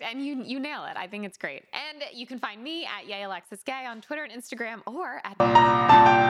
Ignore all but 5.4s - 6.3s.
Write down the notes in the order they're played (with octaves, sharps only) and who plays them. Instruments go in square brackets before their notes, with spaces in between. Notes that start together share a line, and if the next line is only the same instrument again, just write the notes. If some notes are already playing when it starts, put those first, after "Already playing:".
Already playing: [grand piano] C2 A#2
A#5
C2 A5
A#2
G5